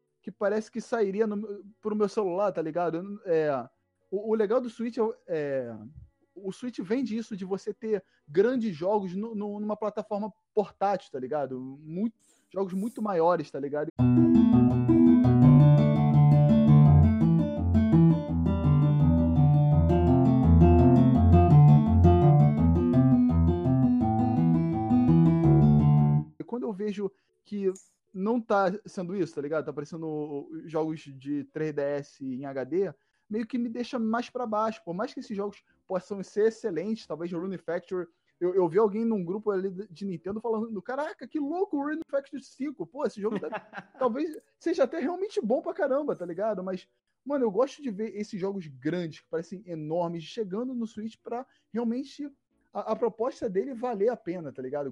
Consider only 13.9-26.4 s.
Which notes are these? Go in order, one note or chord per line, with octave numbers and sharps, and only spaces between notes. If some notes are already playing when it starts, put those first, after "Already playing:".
B2
E4
A3
B2
B2
E4
A3
B2
D3
D4
A3
D3
D3
D4
A3
D3
F2
A3
E3
D4
F2
A3
E3
D4
E2
G3
D3
D4
E2
G3
D3
D4
E2
F3
C3
A3
E2
F3
C3
A3
F2
F3
D3
A3
F2
F3
D3
A3
E2
F3
C3
B3
E2
F3
C3
B3
A2
B3
E3
E4
A2
B3
E3
E4
D2
A3
D3
D2